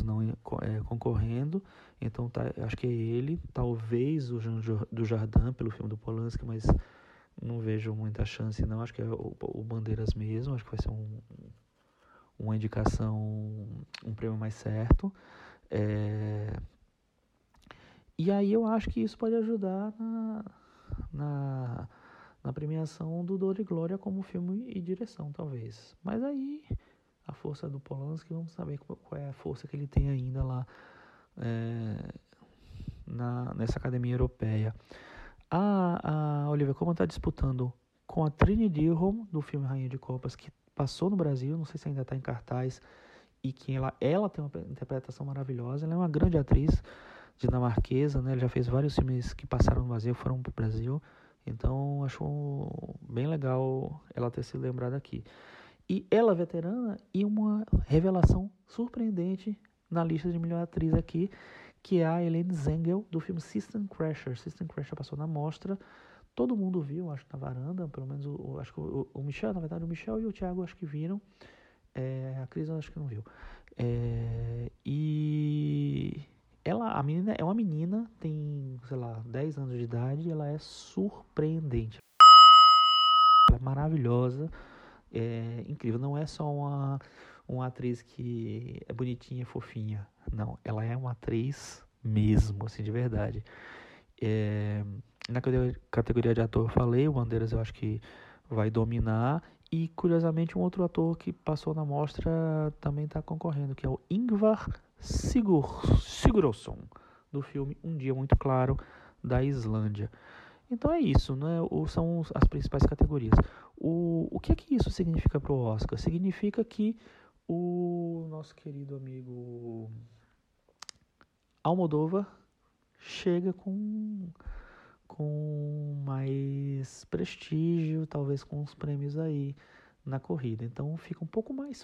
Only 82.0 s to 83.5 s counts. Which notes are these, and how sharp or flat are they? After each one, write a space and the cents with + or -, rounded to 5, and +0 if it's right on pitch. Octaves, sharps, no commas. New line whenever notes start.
D#6 +35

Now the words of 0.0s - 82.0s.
não é, concorrendo. Então, tá, acho que é ele. Talvez o Jean do Jardim, pelo filme do Polanski, mas não vejo muita chance, não. Acho que é o, o Bandeiras mesmo. Acho que vai ser um, uma indicação, um prêmio mais certo. É... E aí eu acho que isso pode ajudar na, na na premiação do Dor e Glória como filme e direção, talvez. Mas aí, a força do Polanski, vamos saber qual é a força que ele tem ainda lá é, na, nessa academia europeia. A, a Olivia Colman está disputando com a Trini Dirham, do filme Rainha de Copas, que passou no Brasil, não sei se ainda está em cartaz, e que ela, ela tem uma interpretação maravilhosa, ela é uma grande atriz dinamarquesa, né? ela já fez vários filmes que passaram no Brasil, foram para o Brasil, então, acho bem legal ela ter se lembrado aqui. E ela, veterana, e uma revelação surpreendente na lista de melhor atriz aqui, que é a Helene Zengel, do filme System Crasher. System Crasher passou na mostra, todo mundo viu, acho que na varanda, pelo menos o, acho que o, o Michel, na verdade, o Michel e o Thiago acho que viram. É, a Cris acho que não viu. É, e ela, a menina é uma menina, tem, sei lá, 10 anos de idade, ela é surpreendente,